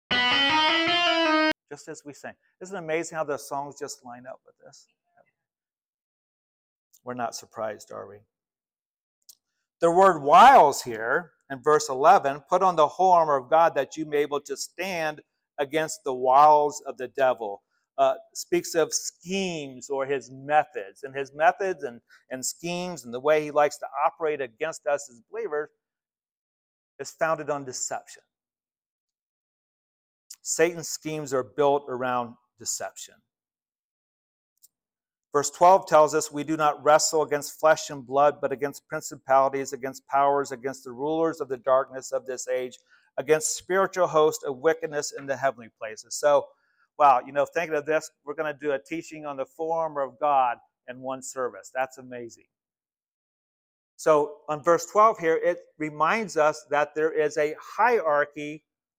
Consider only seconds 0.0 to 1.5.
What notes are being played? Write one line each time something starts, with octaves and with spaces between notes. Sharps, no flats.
B3
C#4
D#4
E4
F4
E4
D#4